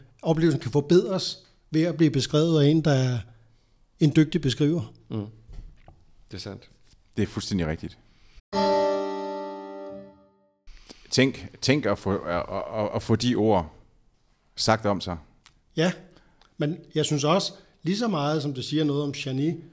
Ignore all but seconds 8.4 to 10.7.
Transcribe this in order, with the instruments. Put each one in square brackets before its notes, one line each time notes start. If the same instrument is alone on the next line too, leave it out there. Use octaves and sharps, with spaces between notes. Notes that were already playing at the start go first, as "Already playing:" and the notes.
[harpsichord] G3 D4 D#4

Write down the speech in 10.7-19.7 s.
Tænk, tænk at, få, at, at, at få de ord sagt om sig. Ja, men jeg synes også, lige så meget som det siger noget om Chani,